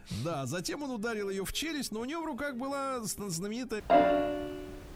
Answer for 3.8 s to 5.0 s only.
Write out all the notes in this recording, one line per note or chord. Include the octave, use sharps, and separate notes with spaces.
D4 F#4 F5 A#5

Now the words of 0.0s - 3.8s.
Да, затем он ударил ее в челюсть, но у нее в руках была зна- знаменитая